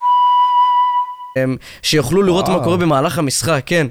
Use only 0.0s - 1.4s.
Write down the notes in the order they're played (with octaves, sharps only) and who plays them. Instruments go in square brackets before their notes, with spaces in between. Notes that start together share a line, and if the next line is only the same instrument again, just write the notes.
[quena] B5